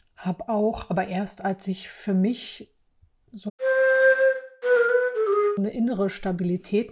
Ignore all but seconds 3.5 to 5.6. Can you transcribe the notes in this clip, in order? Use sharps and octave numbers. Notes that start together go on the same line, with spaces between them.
C5
B4
A#4
B4
A4
G4
G#4